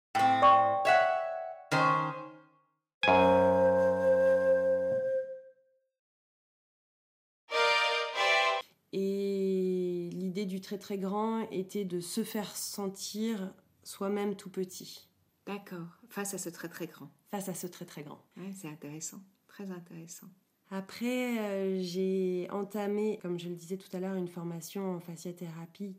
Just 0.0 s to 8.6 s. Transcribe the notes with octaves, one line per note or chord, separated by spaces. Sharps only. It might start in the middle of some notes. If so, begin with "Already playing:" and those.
A2 C4 G5
D5 G5 C#6
C#5 E5 F#5
D#3 C#4 C5
F#2 C5 G#5
A#4 D5 D#5 F5 G6
G4 B4 C5 D5 E5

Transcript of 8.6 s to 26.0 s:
Et l'idée du très très grand était de se faire sentir soi-même tout petit. D'accord, face à ce très très grand. Face à ce très très grand. c'est intéressant, très intéressant. Après, euh, j'ai entamé, comme je le disais tout à l'heure, une formation en fasciathérapie